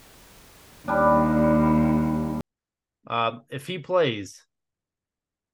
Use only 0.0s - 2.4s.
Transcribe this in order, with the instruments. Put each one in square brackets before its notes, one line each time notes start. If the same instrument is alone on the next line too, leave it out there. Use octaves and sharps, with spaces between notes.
[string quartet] D#2 [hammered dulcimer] G3 D4